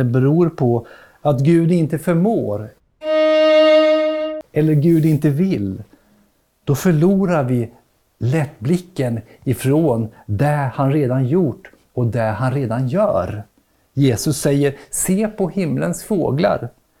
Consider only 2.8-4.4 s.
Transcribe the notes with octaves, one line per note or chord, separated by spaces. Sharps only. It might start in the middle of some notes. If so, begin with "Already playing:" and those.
D#4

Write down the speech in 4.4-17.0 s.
eller Gud inte vill, då förlorar vi lätt blicken ifrån det han redan gjort och det han redan gör. Jesus säger, se på himlens fåglar.